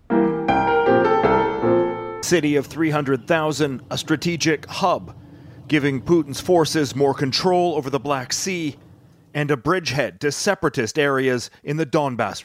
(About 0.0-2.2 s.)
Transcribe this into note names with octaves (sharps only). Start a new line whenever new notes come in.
E3 G3 A#3
C2 G5
A#4
A#2 F3 C4 G4
A4
C2 A4
A#2 F3 C4